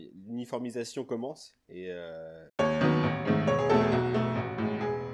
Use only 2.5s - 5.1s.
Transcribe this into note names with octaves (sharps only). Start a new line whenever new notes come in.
D#2 C#5
D#3 F#3 B3
A1
G#2 D#3 A3
E1 C#5
G#4
E2 B2 A3 A4
G#4
B1 F#4
B2 A3
A1
A2 G#3
E1 G#4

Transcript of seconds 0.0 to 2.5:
l'uniformisation commence et